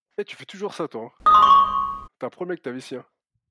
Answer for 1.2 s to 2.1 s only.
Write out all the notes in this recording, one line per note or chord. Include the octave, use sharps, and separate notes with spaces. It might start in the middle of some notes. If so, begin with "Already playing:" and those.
D#6
C6
C#6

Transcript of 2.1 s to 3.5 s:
T'es un premier que t'as ici. Hein.